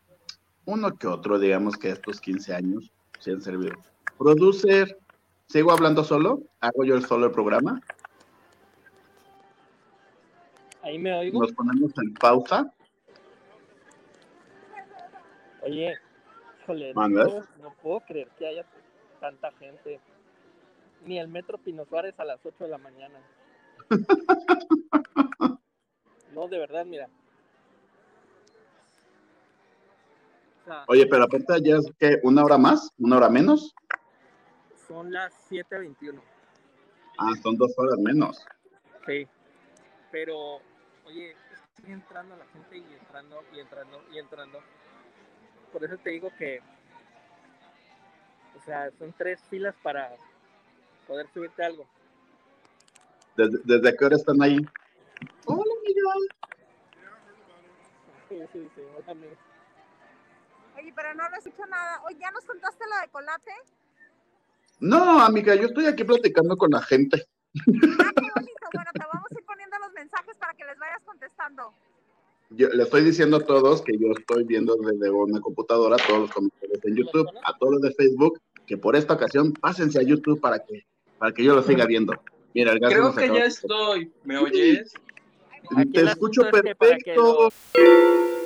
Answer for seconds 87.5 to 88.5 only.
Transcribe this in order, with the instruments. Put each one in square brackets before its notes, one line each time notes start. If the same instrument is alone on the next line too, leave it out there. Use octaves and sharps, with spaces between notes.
[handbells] B4
F4
G#4
E4
C5